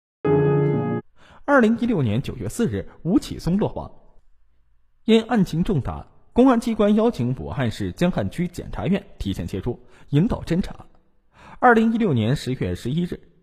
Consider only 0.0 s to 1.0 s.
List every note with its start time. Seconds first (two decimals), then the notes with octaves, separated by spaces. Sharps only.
0.25 F#2 D3 F3 G#4
0.73 A#2 F3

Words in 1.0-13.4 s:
二零一六年九月四日，吴启松落网。因案情重大，公安机关邀请武汉市江汉区检察院提前介入，引导侦查。二零一六年十月十一日。